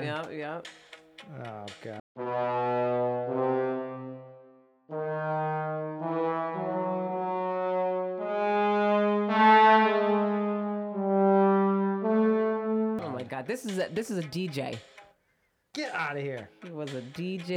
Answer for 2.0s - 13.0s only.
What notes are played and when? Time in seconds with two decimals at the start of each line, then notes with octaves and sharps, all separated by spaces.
2.18 B2
3.27 C3
4.91 D#3
6.00 E3
6.56 F#3
7.09 F#3
8.20 G#3
9.29 A3
9.84 G#3
10.93 G3
12.03 A3
12.58 A3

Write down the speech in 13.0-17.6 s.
Oh my god, this is a this is a DJ. Get out of here. He was a DJ.